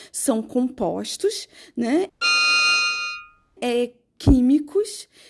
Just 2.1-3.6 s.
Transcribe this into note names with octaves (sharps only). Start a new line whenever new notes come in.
D#6 F6